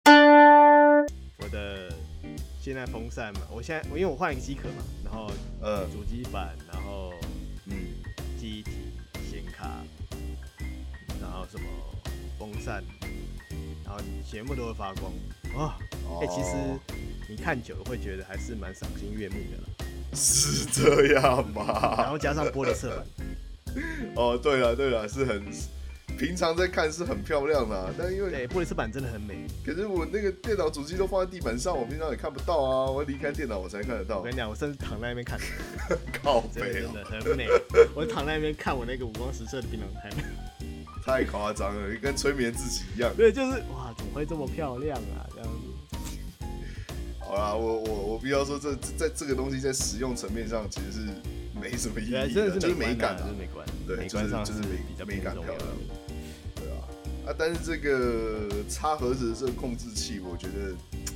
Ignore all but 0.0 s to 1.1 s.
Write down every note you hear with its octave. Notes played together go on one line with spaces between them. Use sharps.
D4